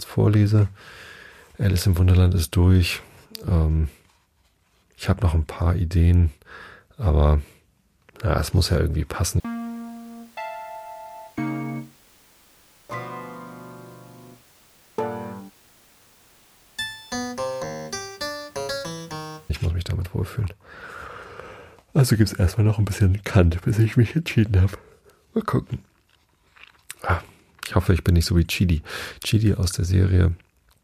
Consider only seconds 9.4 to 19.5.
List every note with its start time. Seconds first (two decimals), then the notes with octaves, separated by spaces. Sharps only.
9.44 A#3
10.37 E5 F5 A5
11.37 C#3 A#3 D#4 C#7
12.89 D2 B2 F3 D5 C6 B6
14.98 G2 A#2 A4 D5 F#5
16.79 A5
17.12 B3
17.38 C3
17.62 D#2
17.93 G4
18.21 D4
18.56 C#3
18.69 C#4
18.85 E3
19.11 D#3